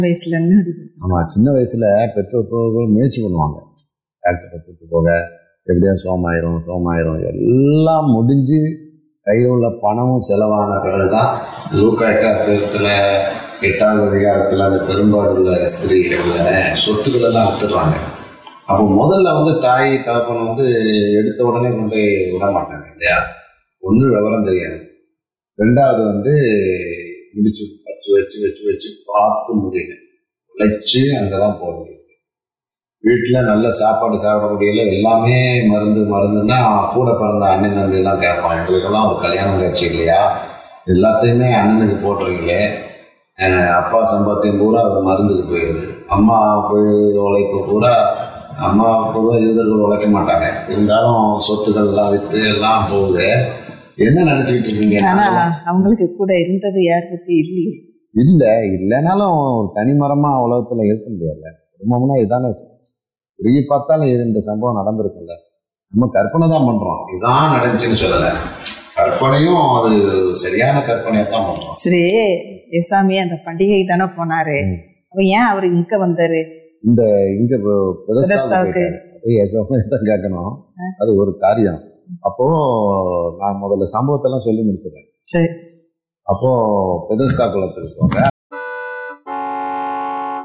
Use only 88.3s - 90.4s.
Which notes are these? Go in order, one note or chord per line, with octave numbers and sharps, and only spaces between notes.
D4 B4 E6
C#4 F#4 A4 C6